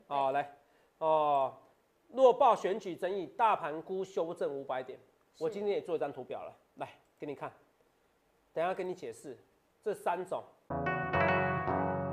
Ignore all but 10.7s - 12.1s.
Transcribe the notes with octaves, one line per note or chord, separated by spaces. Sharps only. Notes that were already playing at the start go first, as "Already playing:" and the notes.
Already playing: E2 C#3 E3
F#4
F#2 C#3 E3 F#4
E4
F#4
F#2 C#3 E3